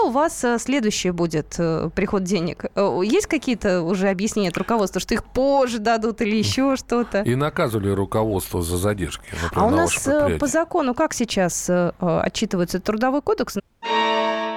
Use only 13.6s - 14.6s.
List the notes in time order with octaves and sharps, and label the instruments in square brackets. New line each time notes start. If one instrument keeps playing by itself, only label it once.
[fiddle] A3 E4 [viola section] D5 A#5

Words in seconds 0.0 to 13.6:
у вас э, следующее будет э, приход денег? Есть какие-то уже объяснения от руководства, что их позже дадут или еще что-то? И наказывали руководство за задержки. Например, а у нас по закону как сейчас отчитывается трудовой кодекс?